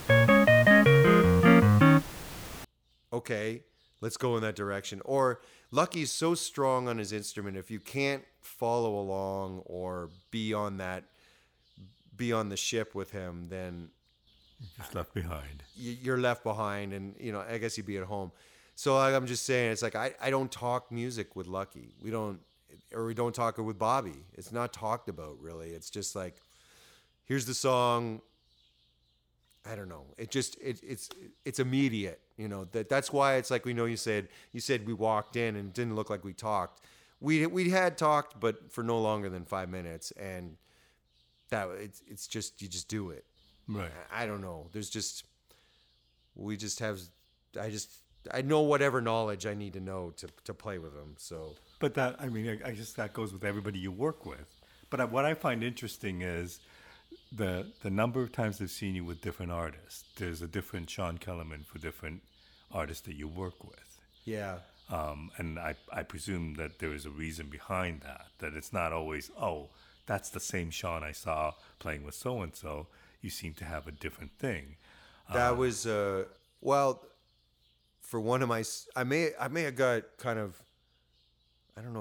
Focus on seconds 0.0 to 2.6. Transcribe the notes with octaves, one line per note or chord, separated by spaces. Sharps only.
A#2 C#5
G#3 C#4 C#5
A#2 D#5
G#3 C#4 D#5
C#3 A#4
F3 G#3
F2
F3 A#3 C#4
G#2
D#3 C#4